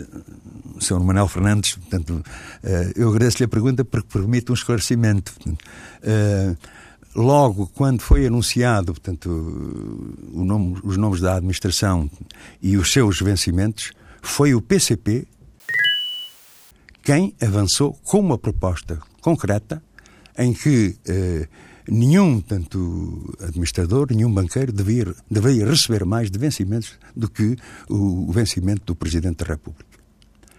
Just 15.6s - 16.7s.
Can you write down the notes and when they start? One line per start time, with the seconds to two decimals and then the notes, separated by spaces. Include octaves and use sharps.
15.69 A#6
15.74 B6
15.79 G#6
15.84 F#7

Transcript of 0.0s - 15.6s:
o Sr. Manuel Fernandes, portanto, eh, eu agradeço-lhe a pergunta porque permite um esclarecimento. Portanto, eh, logo quando foi anunciado portanto, nome, os nomes da administração e os seus vencimentos, foi o PCP